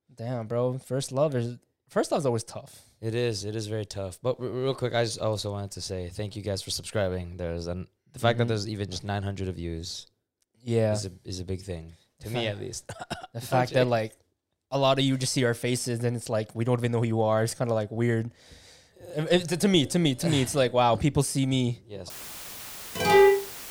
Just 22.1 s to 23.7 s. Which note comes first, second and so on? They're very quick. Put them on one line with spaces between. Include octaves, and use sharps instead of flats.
B4 G5 G#4 G4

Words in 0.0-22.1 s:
Damn, bro. First love is first love's always tough. It is. It is very tough. But r- real quick, I just also wanted to say thank you guys for subscribing. There's an the fact Mhm. that there's even just 900 of views Yeah. is a is a big thing to me at least. The fact that like a lot of you just see our faces and it's like we don't even know who you are. It's kind of like weird. It- it- to me, to me, to me, it's like wow, people see me yes,